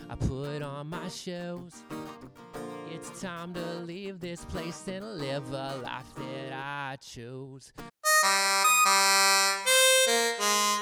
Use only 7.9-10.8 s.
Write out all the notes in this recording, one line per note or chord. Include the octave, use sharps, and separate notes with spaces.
D#5
G3
D#6
G3
C5
A#3
G#3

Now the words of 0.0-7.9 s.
I put on my shoes. It's time to leave this place and live a life that I choose.